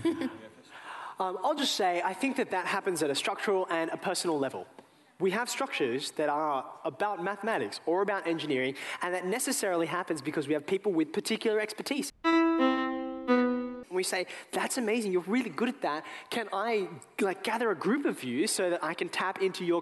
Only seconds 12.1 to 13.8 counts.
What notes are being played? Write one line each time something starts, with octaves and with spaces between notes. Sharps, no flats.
E4
C4
B3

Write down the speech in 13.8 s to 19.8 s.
And we say, that's amazing, you're really good at that. Can I like gather a group of you so that I can tap into your